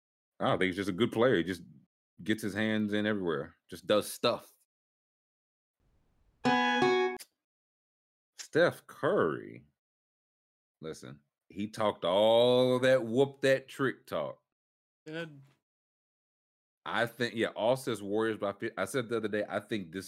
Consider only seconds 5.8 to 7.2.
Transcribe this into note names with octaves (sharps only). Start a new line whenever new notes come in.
B3 G#5
F#4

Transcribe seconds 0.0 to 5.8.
I don't think he's just a good player. He just gets his hands in everywhere. Just does stuff.